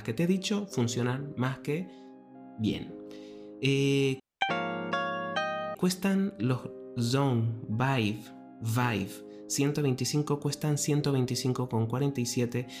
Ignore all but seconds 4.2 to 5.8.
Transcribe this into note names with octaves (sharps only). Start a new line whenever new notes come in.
G5
G#2 F3 A#3 C#5 F5
C#5 F5
D#5 G5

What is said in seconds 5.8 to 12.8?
cuestan los Zone Vive, Vive 125 cuestan 125,47